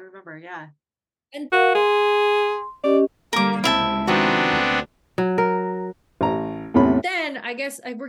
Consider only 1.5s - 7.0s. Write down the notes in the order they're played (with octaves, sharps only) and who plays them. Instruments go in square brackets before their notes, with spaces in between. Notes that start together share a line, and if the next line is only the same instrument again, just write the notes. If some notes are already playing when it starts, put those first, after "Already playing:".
[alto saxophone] F#4 [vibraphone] A#4 F5 F#5
[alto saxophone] G#4 [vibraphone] C6
[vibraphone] C#4 G4 D#5 [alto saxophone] D5
[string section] D3 G3 A#3 [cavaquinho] A#4 D6
[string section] C#2 C3 [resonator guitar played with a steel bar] C4 [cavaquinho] E4 E5 A5
[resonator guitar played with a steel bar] D#3 F3 F#4 [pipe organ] B3 C4 D4
[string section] D2
[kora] F#3
A#4
[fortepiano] A1 A#5
E2 A2 C3 C#4 B5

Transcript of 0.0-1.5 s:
remember. Yeah. And